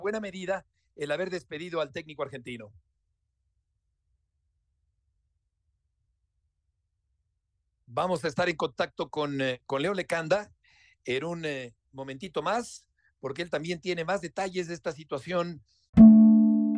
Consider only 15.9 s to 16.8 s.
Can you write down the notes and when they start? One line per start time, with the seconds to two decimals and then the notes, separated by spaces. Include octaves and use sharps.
15.97 A3 D4